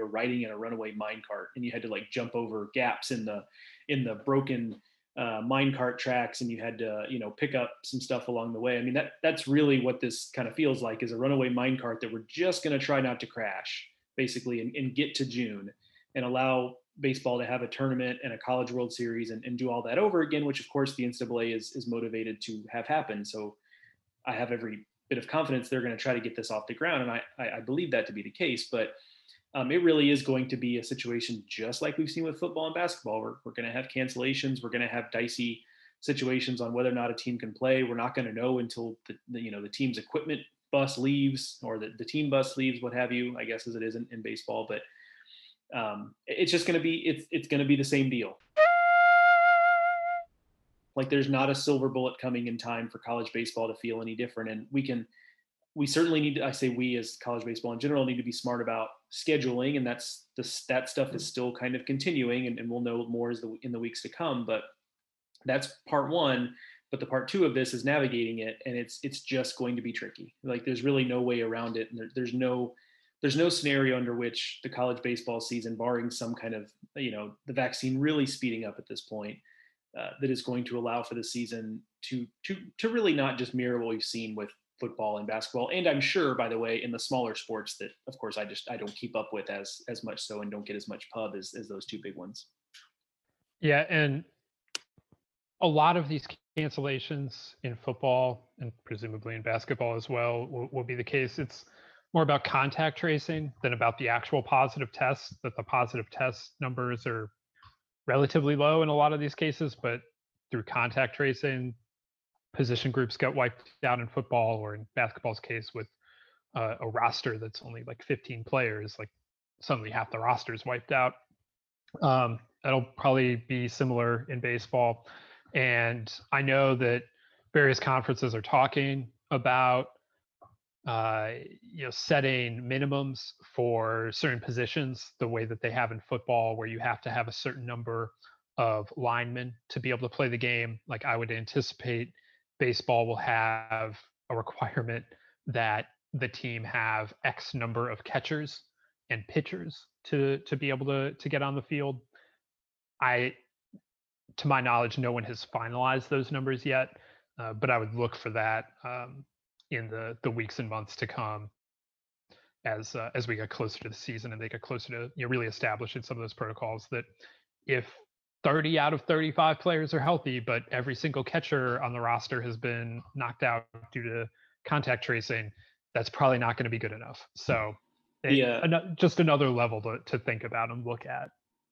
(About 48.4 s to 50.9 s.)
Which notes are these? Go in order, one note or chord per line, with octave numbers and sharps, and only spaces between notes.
D#5
F5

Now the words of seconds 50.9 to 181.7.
Like there's not a silver bullet coming in time for college baseball to feel any different, and we can we certainly need to, I say we as college baseball in general need to be smart about scheduling. And that's the, that stuff is still kind of continuing and, and we'll know more as the, in the weeks to come, but that's part one. But the part two of this is navigating it. And it's, it's just going to be tricky. Like there's really no way around it. And there, there's no, there's no scenario under which the college baseball season, barring some kind of, you know, the vaccine really speeding up at this point, uh, that is going to allow for the season to to to really not just mirror what we've seen with football and basketball and i'm sure by the way in the smaller sports that of course i just i don't keep up with as as much so and don't get as much pub as, as those two big ones. Yeah and a lot of these cancellations in football and presumably in basketball as well will, will be the case. It's more about contact tracing than about the actual positive tests that the positive test numbers are relatively low in a lot of these cases but through contact tracing position groups get wiped out in football or in basketball's case with uh, a roster that's only like 15 players like suddenly half the roster is wiped out. Um, that'll probably be similar in baseball. And i know that various conferences are talking about uh, you know setting minimums for certain positions the way that they have in football where you have to have a certain number of linemen to be able to play the game like i would anticipate baseball will have a requirement that the team have X number of catchers and pitchers to to be able to to get on the field. I, to my knowledge, no one has finalized those numbers yet, uh, but I would look for that um, in the the weeks and months to come as uh, as we get closer to the season and they get closer to you know really establishing some of those protocols that if 30 out of 35 players are healthy, but every single catcher on the roster has been knocked out due to contact tracing. That's probably not going to be good enough. So, yeah, an, just another level to, to think about and look at.